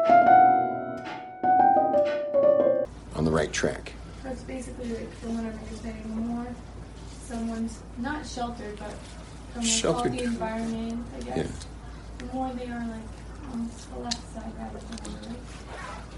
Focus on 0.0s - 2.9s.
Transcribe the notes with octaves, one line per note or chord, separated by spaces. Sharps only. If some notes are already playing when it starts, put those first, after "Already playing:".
Already playing: E5
F5
F5
F#5
F#5
G5
D#5
D5
C#5
D5
C5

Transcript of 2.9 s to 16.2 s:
on the right track. That's basically like I'm understanding. The more someone's not sheltered, but from like Sheltered. all the environment, I guess, Yeah. the more they are like on the left side rather than the right.